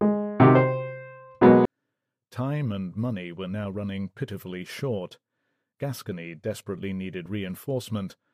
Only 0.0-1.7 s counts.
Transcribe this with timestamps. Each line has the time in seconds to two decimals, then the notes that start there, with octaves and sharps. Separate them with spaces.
0.01 G#3
0.40 C3 D#3 F#4 G4
0.55 C5
1.41 B2 F#3 G#3 A#3 B3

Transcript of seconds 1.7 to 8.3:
Time and money were now running pitifully short. Gascony desperately needed reinforcement,